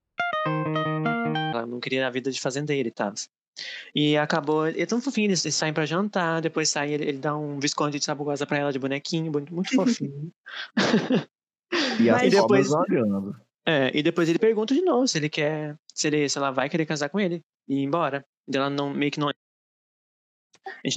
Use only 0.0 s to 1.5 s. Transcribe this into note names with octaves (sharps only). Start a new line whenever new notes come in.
F5
D#5
D#3 C5
D#3
D#5
D#3
A#3 F5
D#3
G5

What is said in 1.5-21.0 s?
ela não queria a vida de fazendeira e tal. E acabou. É tão fofinho, eles, eles saem pra jantar, depois sai, ele, ele dá um visconde de sabugosa pra ela de bonequinho, muito, muito fofinho. e as e depois olhando. É, e depois ele pergunta de novo se ele quer, se, ele, se ela vai querer casar com ele e ir embora. E ela não, meio que não. A gente